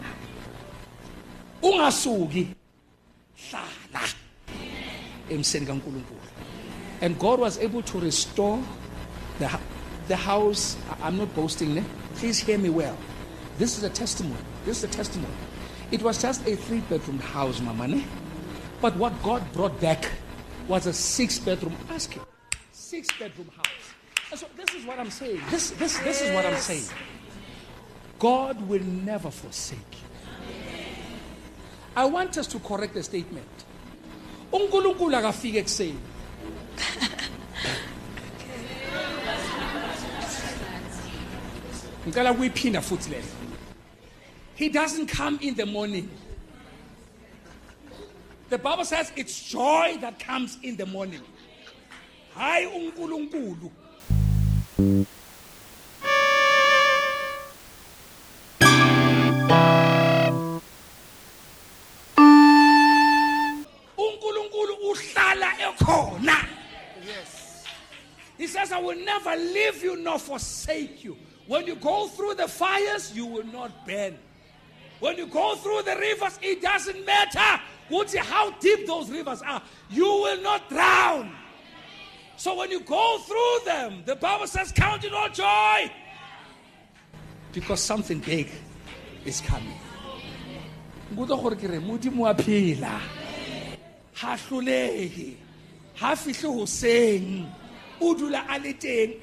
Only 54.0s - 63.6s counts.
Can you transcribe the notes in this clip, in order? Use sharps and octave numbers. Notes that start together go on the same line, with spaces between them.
G#1
G2
C#5 D5
C3 B3 D4 E4 G5 D6 G#6
E3 D#5 E5
D4 A5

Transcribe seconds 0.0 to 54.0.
Ungasuki hlala emseni kaNkulunkulu. And God was able to restore the, the house. I'm not boasting, ne? please hear me well. This is a testimony. This is a testimony. It was just a three bedroom house, Mama. Ne? But what God brought back was a six bedroom. Ask him. Six bedroom house. And so this is what I'm saying. This, this, this is what I'm saying. God will never forsake you. I want us to correct the statement. uNkulunkulu akafike ekuseni. Ngicela kuyiphinda futhi le. He doesn't come in the morning. The Bible says it's joy that comes in the morning. Hayi uNkulunkulu.